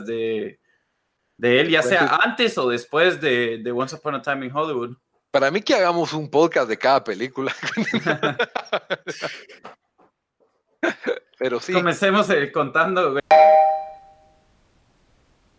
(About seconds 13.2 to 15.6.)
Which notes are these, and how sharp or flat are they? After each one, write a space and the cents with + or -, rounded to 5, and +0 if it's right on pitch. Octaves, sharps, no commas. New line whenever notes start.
D#5 +0 G5 +0